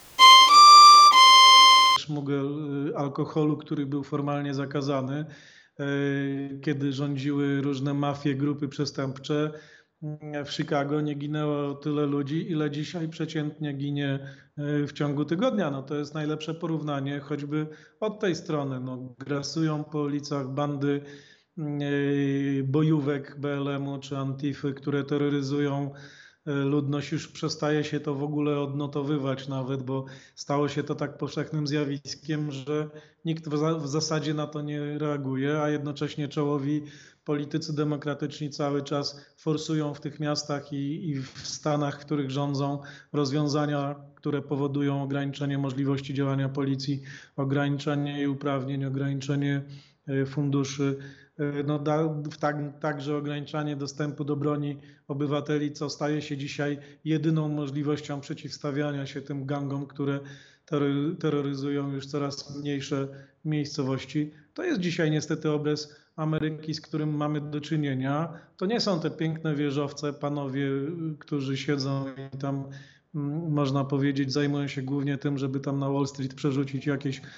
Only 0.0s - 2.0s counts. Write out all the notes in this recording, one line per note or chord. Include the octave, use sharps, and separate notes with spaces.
C6
D6
C6